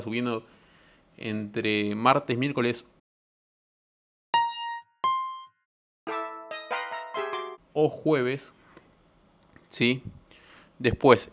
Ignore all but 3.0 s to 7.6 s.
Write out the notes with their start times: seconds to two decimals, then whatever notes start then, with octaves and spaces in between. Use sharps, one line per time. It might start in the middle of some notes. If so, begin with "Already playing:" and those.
4.34 A#5
5.04 C6
6.07 E4 A4 E5 D6
6.51 D#5
6.71 B4 D#5 F5 G5 A#5 C6
6.91 E5 A#5
7.14 G4 G#4 E5 C6
7.33 F#4 C6 D6